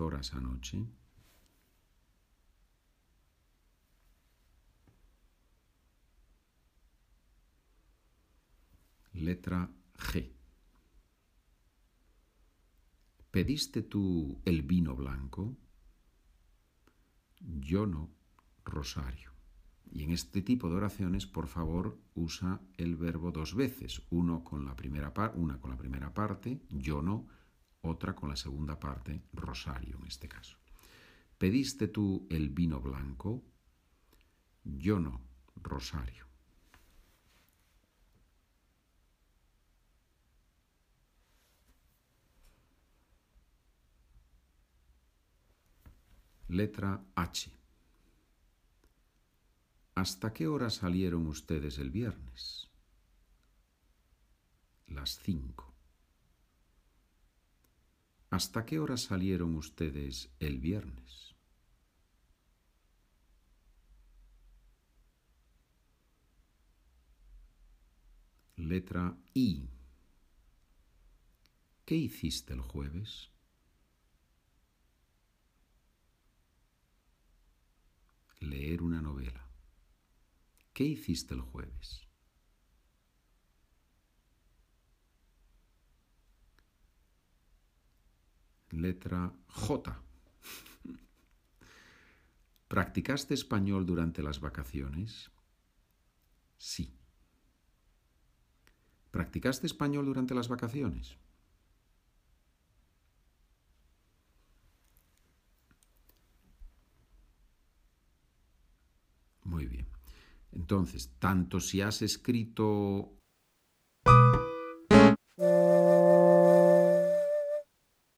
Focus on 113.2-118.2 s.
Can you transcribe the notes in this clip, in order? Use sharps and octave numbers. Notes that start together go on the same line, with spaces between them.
B2 G#3 B4 D6 D#6
E4
A#1 G#3 A3 C#4
F3 D5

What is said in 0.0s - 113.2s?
horas anoche? Letra G. ¿Pediste tú el vino blanco? Yo no, Rosario. Y en este tipo de oraciones, por favor, usa el verbo dos veces, uno con la primera una con la primera parte, yo no, otra con la segunda parte, Rosario en este caso. ¿Pediste tú el vino blanco? Yo no, Rosario. Letra H. ¿Hasta qué hora salieron ustedes el viernes? Las cinco. ¿Hasta qué hora salieron ustedes el viernes? Letra I. ¿Qué hiciste el jueves? Leer una novela. ¿Qué hiciste el jueves? Letra J. ¿Practicaste español durante las vacaciones? Sí. ¿Practicaste español durante las vacaciones? Muy bien. Entonces, tanto si has escrito